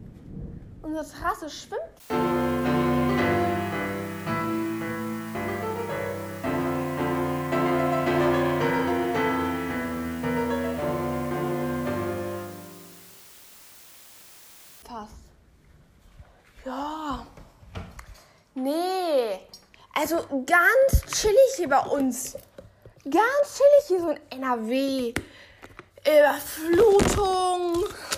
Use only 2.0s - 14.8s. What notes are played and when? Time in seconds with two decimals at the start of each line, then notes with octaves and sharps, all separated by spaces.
2.10 E2 D3 F3 A4
2.64 E2 D3 F3
3.09 G4
3.18 G2 E3 F4
3.72 G2 E3
4.26 A2 E3 E4
4.81 A2 E3
5.35 G2 E3 F4
5.48 G4
5.62 A4
5.76 A#4
5.89 G2 E3 C#5
6.44 F2 D3 F3 E5
6.97 F2 D3 F3
7.52 F2 D3 F3 E5
7.66 F5
7.79 E5
7.92 E5
8.06 F2 D3 F3 E5
8.20 D5
8.34 C#5
8.60 F2 E3 A#4
8.74 A#4
8.87 F4
9.15 F2 E3 A4
9.69 E2 E3
10.23 E2 E3 A#4
10.37 A#4
10.50 C#5
10.64 E5
10.77 E2 D3 F3 D5
11.31 E2 D3 F3
11.86 G2 F3 D5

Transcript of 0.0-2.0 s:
Unsere Terrasse schwimmt